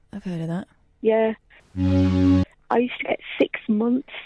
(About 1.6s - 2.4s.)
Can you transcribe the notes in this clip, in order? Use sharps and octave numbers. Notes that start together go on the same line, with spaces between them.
F#2 C#4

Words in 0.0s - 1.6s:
I've heard of that. Yeah,